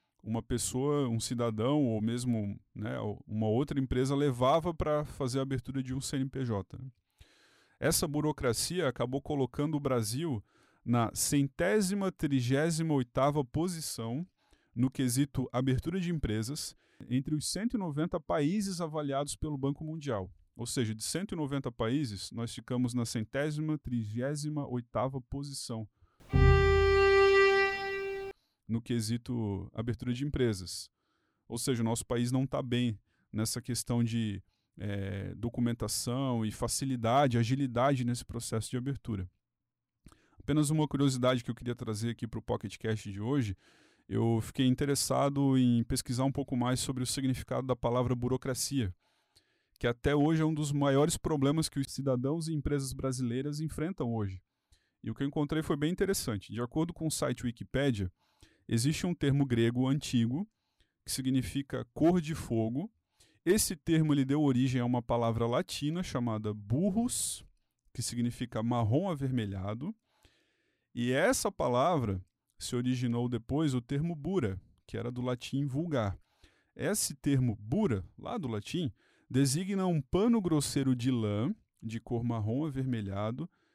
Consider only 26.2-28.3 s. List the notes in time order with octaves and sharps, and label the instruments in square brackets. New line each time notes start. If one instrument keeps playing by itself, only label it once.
[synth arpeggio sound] G1 E2 C3 [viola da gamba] G4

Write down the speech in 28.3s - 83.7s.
no quesito abertura de empresas. Ou seja, o nosso país não está bem nessa questão de é, documentação e facilidade, agilidade nesse processo de abertura. Apenas uma curiosidade que eu queria trazer aqui para o PocketCast de hoje. Eu fiquei interessado em pesquisar um pouco mais sobre o significado da palavra burocracia, que até hoje é um dos maiores problemas que os cidadãos e empresas brasileiras enfrentam hoje. E o que eu encontrei foi bem interessante. De acordo com o site Wikipedia, existe um termo grego antigo que significa cor de fogo. Esse termo lhe deu origem a uma palavra latina chamada burrus, que significa marrom avermelhado. E essa palavra se originou depois o termo bura, que era do latim vulgar. Esse termo bura, lá do latim, designa um pano grosseiro de lã, de cor marrom avermelhado,